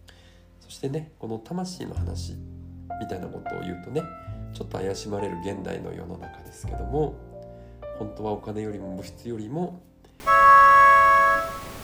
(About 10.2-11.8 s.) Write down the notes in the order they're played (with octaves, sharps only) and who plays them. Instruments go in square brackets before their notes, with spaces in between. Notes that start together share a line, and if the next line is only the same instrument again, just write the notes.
[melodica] C#5 E5 C#6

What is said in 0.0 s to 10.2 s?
してねこの魂の話みたいなことを言うとねちょっと怪しまれる現代の世の中ですけども本当はお金よりも物質よりも